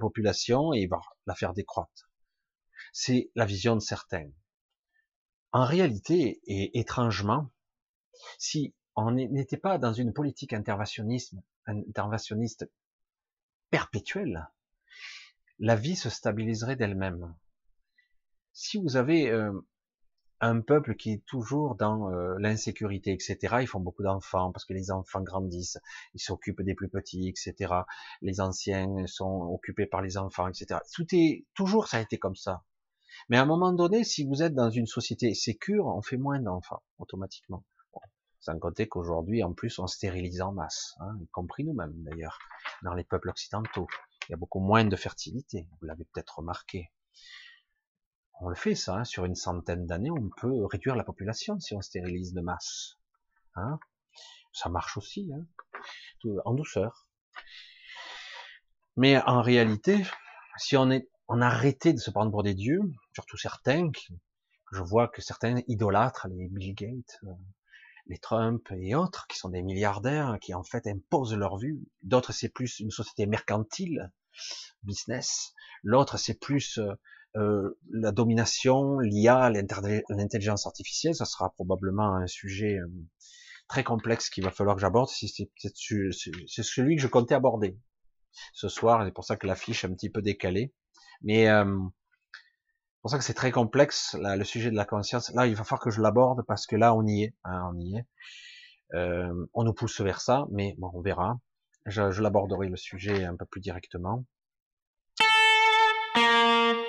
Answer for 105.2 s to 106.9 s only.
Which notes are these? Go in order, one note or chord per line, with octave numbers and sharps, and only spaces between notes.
A4
A#3